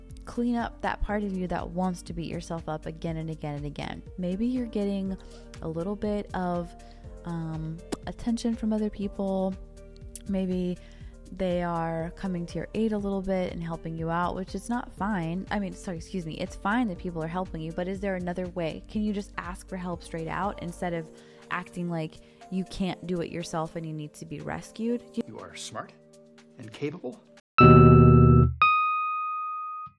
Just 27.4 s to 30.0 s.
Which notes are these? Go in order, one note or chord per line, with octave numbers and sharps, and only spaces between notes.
D#2 B2 E6
D#6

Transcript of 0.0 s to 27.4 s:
Clean up that part of you that wants to beat yourself up again and again and again. Maybe you're getting a little bit of um, attention from other people. Maybe they are coming to your aid a little bit and helping you out, which is not fine. I mean, sorry, excuse me. It's fine that people are helping you, but is there another way? Can you just ask for help straight out instead of acting like you can't do it yourself and you need to be rescued? You are smart and capable